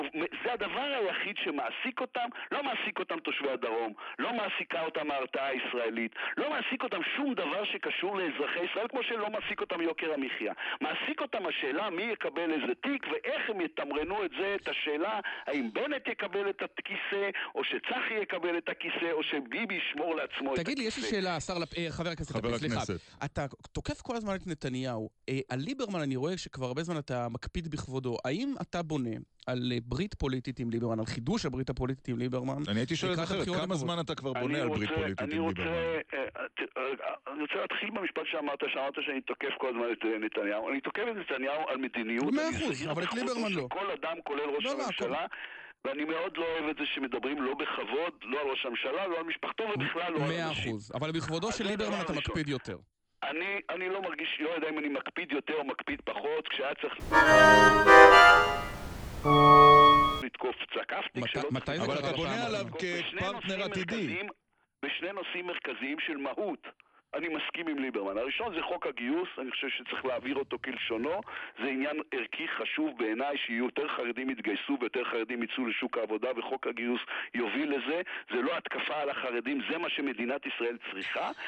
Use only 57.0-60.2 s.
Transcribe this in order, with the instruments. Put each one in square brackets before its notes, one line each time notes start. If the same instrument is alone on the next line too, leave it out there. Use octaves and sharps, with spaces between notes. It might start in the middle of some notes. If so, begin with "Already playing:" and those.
[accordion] C#4 D#4 E4 A#4 C#5 D5
G#2 C3 D#4 D#5 A#5 G6
E4 G4 B4 C5 D5 D#5
G#4 D5 F5 A5 B5 F6
[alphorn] D3 [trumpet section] D#5 C#6